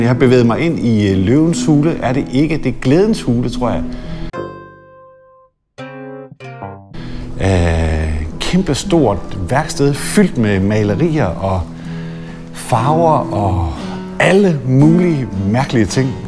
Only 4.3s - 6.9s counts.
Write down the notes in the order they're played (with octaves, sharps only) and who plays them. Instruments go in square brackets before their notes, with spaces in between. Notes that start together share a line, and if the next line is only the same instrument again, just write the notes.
[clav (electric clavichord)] G1 F#3 F4 [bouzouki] C5
[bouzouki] C#3 C4
C3 A#3
[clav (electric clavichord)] G2 B4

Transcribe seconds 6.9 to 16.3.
Øh, kæmpe stort værksted fyldt med malerier og farver og alle mulige mærkelige ting.